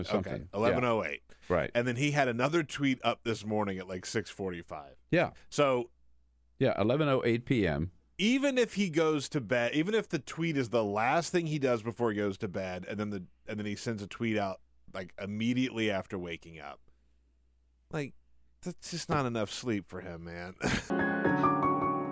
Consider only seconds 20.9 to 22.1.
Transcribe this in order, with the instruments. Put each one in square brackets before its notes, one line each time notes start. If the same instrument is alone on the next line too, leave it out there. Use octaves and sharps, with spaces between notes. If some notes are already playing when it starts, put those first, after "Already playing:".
Already playing: [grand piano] F3 G#3 C#4 F#4 [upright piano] F#6
[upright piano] G#6
[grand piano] D3 F#3 C#4 [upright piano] G#6
[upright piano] D6
C#6
C#6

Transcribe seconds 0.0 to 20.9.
something? 11:08. Right. And then he had another tweet up this morning at like 6:45. Yeah. So Yeah, 11:08 p.m. even if he goes to bed, even if the tweet is the last thing he does before he goes to bed, and then the and then he sends a tweet out like immediately after waking up, like that's just not enough sleep for him, man.